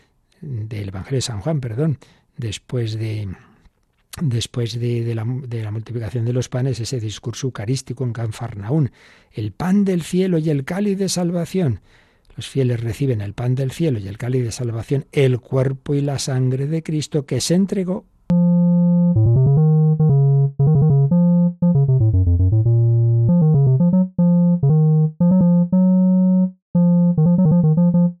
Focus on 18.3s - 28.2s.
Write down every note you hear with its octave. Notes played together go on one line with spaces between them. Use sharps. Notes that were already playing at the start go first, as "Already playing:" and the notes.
Already playing: F3
A2
A#2
C3
C#3
D#3
D#3
C#3
C#3
D#3
C#3
D#3
C#3
F3
F3
C#3
C3
A2
F#2
F2
F#2
A2
A#2
F3
D#3
C#3
C3
F3
F#3
F3
C#3
D#3
F3
F#3
F3
F#3
F3
D#3
F3
F#3
D#3
F3
D#3
F3
F3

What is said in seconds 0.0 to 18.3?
del Evangelio de San Juan, perdón, después de después de, la, de, la, multiplicación de los panes, ese discurso eucarístico en Canfarnaún, el pan del cielo y el cáliz de salvación. Los fieles reciben el pan del cielo y el cáliz de salvación, el cuerpo y la sangre de Cristo que se entregó